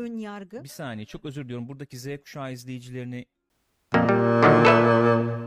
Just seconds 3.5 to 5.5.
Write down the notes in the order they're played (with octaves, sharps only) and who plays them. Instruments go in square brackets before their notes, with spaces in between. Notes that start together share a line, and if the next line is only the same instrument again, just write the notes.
[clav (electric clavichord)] F2 A#3 [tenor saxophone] A#2
[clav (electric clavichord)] G3
D3 D#3 F#3
A4 B4 E5